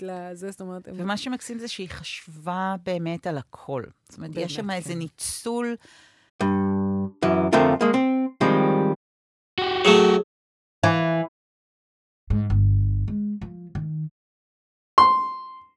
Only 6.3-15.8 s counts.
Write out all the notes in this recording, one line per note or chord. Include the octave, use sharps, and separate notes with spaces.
G2
F#2 E3
F2 D3 A3 C4 F4 A#4
G#3 A#3
C4
D#3 F3 G3 G#3 C4
F#4 G4
F#3 A3 G#4 C#7 E7
E3
G#2
G1
G#3
F3
D#3
C6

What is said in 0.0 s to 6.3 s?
לזה, זאת אומרת... ומה הם... שמקסים זה שהיא חשבה באמת על הכל. זאת אומרת, באמת, יש שם כן. איזה ניצול